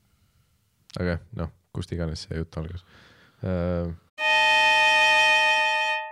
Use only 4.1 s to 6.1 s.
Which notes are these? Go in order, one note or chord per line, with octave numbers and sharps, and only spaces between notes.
D#5 A5